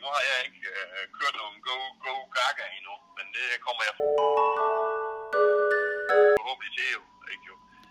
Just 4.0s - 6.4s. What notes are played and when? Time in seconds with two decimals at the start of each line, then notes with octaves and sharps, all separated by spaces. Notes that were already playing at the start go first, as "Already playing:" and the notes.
Already playing: A4 D5 F#5
4.18 G#5 B5
4.37 A5 C#6
4.56 A4 E5 D6 F#6
5.33 G#4 B4 D5 D6 F#6
5.71 F#6 A6
6.09 G#4 B4 D5 F#5 E6 G#6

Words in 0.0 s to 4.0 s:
Nu har jeg ikke øh, kørt nogen Go, Go Gaga endnu, men det kommer jeg